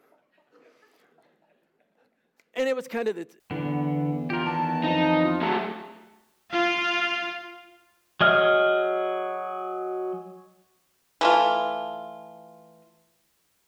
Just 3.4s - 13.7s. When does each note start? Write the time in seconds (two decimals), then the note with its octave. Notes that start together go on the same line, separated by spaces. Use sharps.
3.51 E2 D3 B3
4.30 F4 G4 A#4
4.46 D#3 E3 B3 A5
4.84 F2 D#4
5.23 F4
5.42 F#3 A3 A5
6.50 F4 F5
8.21 F#3 G#4 D#5 F6
11.21 E3 A3 F4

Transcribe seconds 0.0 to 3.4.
And it was kind of